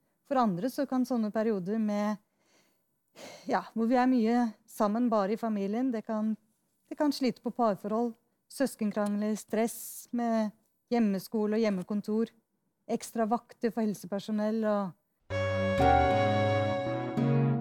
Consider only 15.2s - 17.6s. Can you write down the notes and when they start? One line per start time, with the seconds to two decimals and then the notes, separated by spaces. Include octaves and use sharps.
15.30 G2 C#5
15.78 D#2 B2 C#4 D4 G4 A#4 F#5
16.10 G#2 G#3
16.86 B2 E4
17.17 C#3 G#3 A#3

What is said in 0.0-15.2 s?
For andre så kan sånne perioder med ja, hvor vi er mye sammen bare i familien, det kan, det kan slite på parforhold. Søskenkrangler, stress med hjemmeskole og hjemmekontor. Ekstra vakter for helsepersonell og